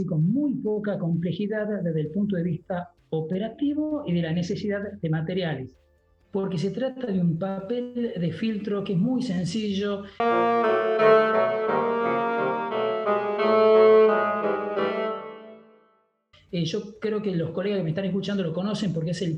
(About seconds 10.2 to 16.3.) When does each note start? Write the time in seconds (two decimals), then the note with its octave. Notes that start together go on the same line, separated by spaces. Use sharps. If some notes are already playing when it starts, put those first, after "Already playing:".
Already playing: A#3
10.30 A#2 F3
10.64 A2 F#3 A3
10.98 G#2 D#3 G3 A3
11.32 B2 F#3 A3
11.67 G#2 D#3 G3 A#3
12.02 F#2 C#3 F3
12.36 C3 D#3 G3
12.70 B2 F#3 A3
13.05 B2 G3 G#3
13.39 A#2 F#3 A3
13.73 B2 F#3
14.08 A#2 F#3 G#3
14.42 G#2 E3 G3 G#3
14.76 G2 E3 G3 A3